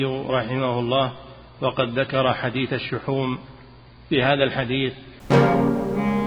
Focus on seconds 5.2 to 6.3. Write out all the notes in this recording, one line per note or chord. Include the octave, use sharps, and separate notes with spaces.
C#3 F3 G3 A#3
G#3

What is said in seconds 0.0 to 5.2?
رحمه الله وقد ذكر حديث الشحوم. في هذا الحديث